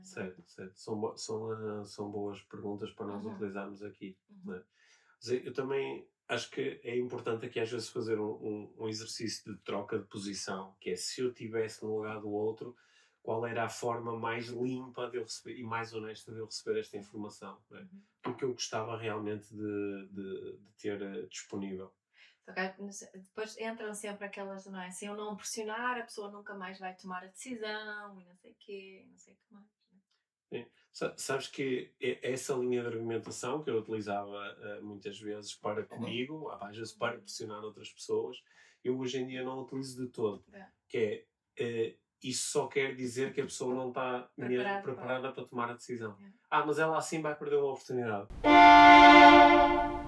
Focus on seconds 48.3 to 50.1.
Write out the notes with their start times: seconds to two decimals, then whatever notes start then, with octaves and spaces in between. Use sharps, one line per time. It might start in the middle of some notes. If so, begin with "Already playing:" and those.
48.46 D4 F4